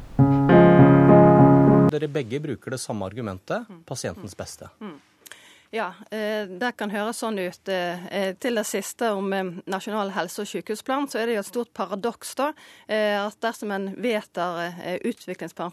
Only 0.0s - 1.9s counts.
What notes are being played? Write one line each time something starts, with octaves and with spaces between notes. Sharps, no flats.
C#3
F3 G#3
C#3
F3 G#3
C#3
F3 G#3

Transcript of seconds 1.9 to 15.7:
dere begge bruker det samme argumentet, pasientens beste. Mm. Ja, eh, det kan høres sånn ut. Eh, eh, til det siste om nasjonal helse- og sykehusplan, så er det jo et stort paradoks da, at dersom en vedtar utviklingsplan